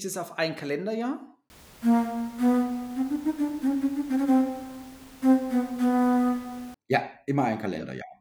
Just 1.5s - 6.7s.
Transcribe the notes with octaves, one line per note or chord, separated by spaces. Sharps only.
A#3
B3
C4
D4
D#4
D4
C4
C#4
C#4
D4
C4
C#4
C4
C4
B3
B3